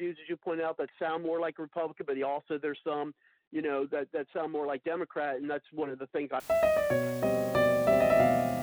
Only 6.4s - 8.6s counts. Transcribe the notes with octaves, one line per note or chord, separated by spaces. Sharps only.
E5
D#5
D5
B2 C#5
G3 C4 D#5
B2 D5
G3 C4 E5
D#5
E5
B2 F5